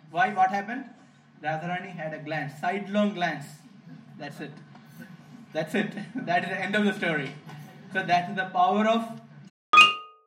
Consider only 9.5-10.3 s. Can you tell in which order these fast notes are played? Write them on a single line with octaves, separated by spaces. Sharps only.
D#6 D#7 F7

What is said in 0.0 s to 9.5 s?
Why? What happened? Radharani had a glance, sidelong glance. That's it. That's it. That is the end of the story. So that is the power of